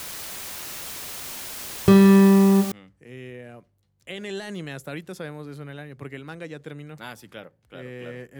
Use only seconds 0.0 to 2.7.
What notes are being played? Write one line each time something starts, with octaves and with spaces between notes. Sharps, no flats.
G3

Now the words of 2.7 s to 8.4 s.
Eh, en el anime, hasta ahorita sabemos de eso en el anime, porque el manga ya terminó. Ah, sí, claro, claro, Eh, claro.